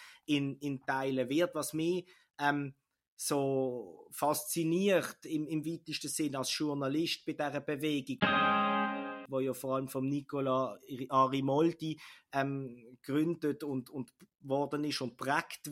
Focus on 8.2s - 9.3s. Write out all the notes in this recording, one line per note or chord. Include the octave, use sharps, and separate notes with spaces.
G#3 C#4 C5 G5 D#6